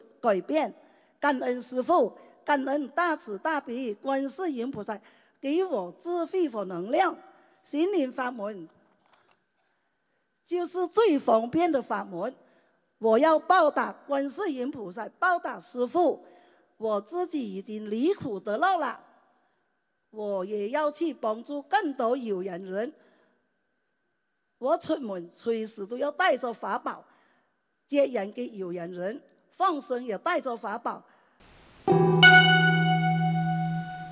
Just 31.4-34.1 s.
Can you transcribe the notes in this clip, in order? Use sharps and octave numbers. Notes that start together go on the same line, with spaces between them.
E3 F#4 G4
F#5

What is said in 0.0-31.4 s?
改变。感恩师父，感恩大慈大悲观世音菩萨，给我智慧和能量。心灵法门就是最方便的法门。我要报答观世音菩萨，报答师父。我自己已经离苦得乐了，我也要去帮助更多有缘人。我出门随时都要带着法宝，接人给有缘人，放生也带着法宝。